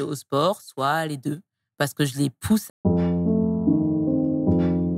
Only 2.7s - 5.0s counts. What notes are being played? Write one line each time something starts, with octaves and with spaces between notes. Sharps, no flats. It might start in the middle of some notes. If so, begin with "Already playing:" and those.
F2
A3
D#3
C4
F2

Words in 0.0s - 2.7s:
au sport, soit les deux, parce que je les pousse